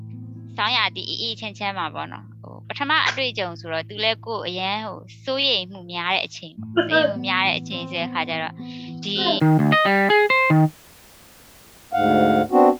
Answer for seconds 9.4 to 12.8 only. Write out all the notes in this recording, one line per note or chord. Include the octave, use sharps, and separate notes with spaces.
D#3
D2
D#5
G3
G#4
C5
D#3
D2 G#2 F5 F#5
B3 C4 D4 F#4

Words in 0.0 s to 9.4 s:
စောင်းရသည်အေးအေးချမ်းချမ်းမှာဗောနော်ဟိုပထမအတွေ့အကြုံဆိုတော့သူလည်းကိုယ်အရန်ဟိုစိုးရိမ်မှုများတဲ့အချိန်ပေါ့စိုးရိမ်မှုများတဲ့အချိန်ဆိုတဲ့ခါကျတော့ဒီ